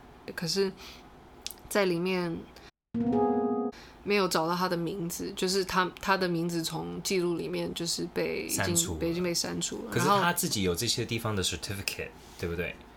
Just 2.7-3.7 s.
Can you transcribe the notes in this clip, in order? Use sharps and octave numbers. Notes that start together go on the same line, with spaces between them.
A#3
B3
C4
G#4